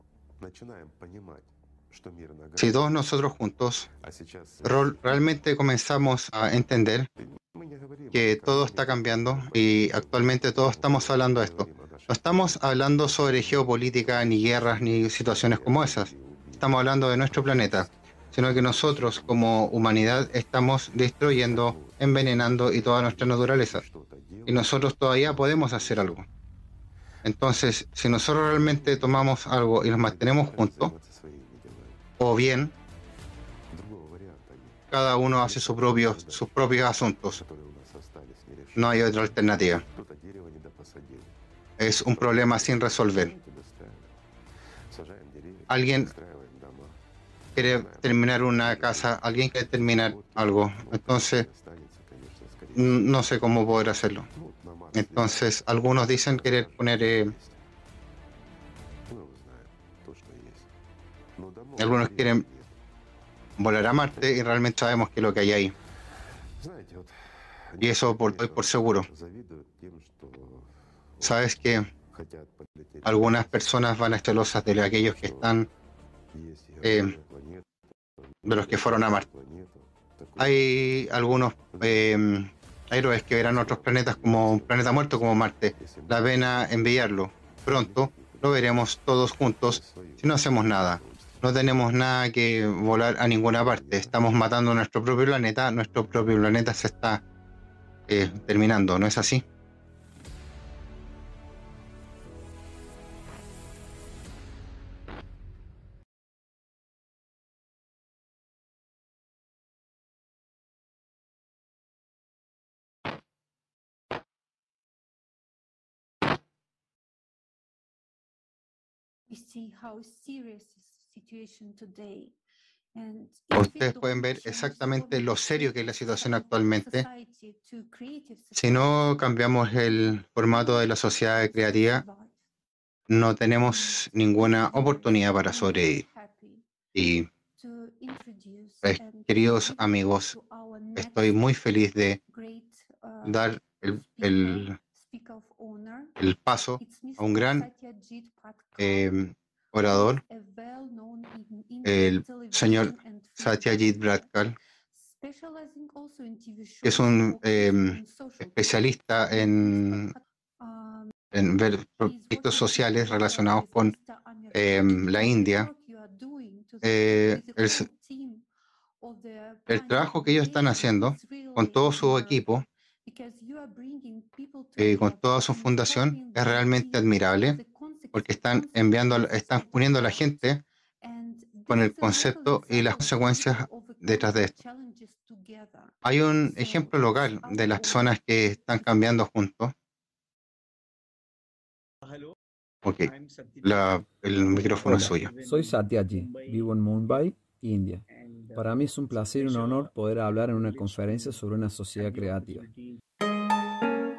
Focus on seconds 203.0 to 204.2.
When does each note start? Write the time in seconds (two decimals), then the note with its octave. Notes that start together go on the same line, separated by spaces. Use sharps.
203.21 G#3 D#5
203.50 A5
203.82 A#3 C#4